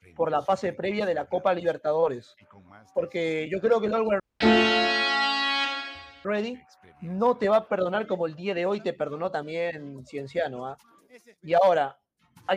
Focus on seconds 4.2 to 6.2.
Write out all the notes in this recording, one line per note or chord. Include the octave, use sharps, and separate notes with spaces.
A3 C#4 F4